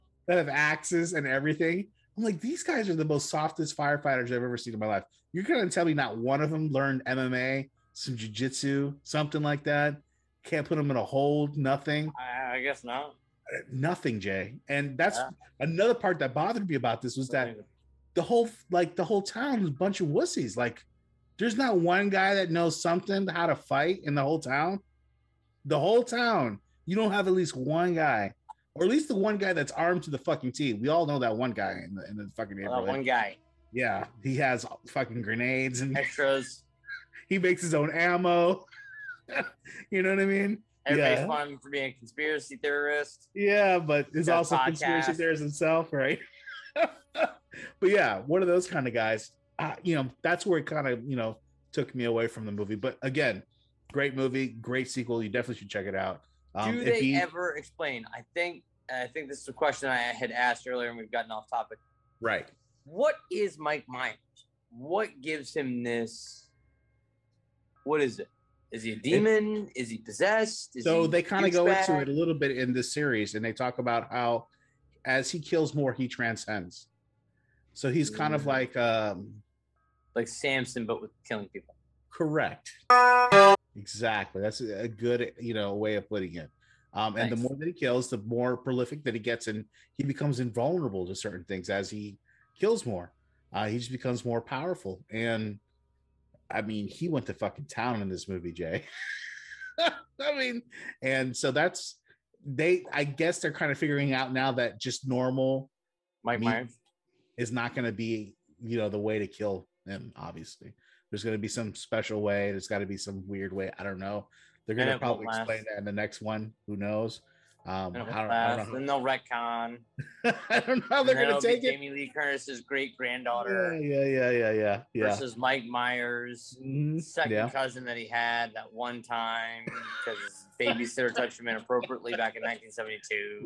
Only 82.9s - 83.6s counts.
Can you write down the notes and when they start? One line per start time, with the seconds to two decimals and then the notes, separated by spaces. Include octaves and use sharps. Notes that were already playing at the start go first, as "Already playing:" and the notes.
Already playing: B3
83.32 G3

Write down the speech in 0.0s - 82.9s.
that have axes and everything. I'm like, these guys are the most softest firefighters I've ever seen in my life. You're gonna tell me not one of them learned MMA, some jujitsu, something like that. Can't put them in a hold, nothing, I, I guess not. Nothing, Jay. And that's Yeah. another part that bothered me about this was that the whole like the whole town was a bunch of wussies. Like, there's not one guy that knows something how to fight in the whole town. The whole town, you don't have at least one guy, or at least the one guy that's armed to the fucking teeth. We all know that one guy in the, in the fucking neighborhood. one guy. Yeah, he has fucking grenades and Extras. he makes his own ammo. you know what I mean? Everybody's yeah. fun for being a conspiracy theorist. Yeah, but a also conspiracy theorist himself, right? but yeah, one of those kind of guys. Uh, you know, that's where it kind of you know took me away from the movie. But again, great movie, great sequel. You definitely should check it out. Um, Do they he- ever explain? I think, I think this is a question I had asked earlier, and we've gotten off topic. right? What is Mike Myers? What gives him this? What is it? Is he a demon? is he possessed? Is so he they kind of go into it a little bit in this series, and they talk about how as he kills more, he transcends. So he's kind of Mm. like um, like Samson, but with killing people. Correct.